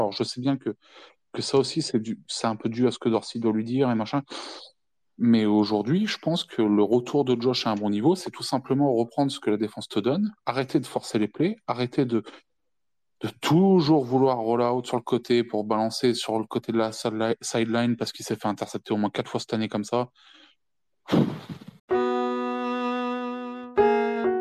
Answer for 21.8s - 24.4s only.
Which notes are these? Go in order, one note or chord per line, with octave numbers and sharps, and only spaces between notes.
B3 F#4
A#3 G#4
F#4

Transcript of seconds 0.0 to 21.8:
Alors, je sais bien que, ça aussi, c'est un peu dû à ce que Dorsey doit lui dire et machin. Mais aujourd'hui, je pense que le retour de Josh à un bon niveau, c'est tout simplement reprendre ce que la défense te donne, arrêter de forcer les plays, arrêter de toujours vouloir roll out sur le côté pour balancer sur le côté de la sideline parce qu'il s'est fait intercepter au moins quatre fois cette année comme ça.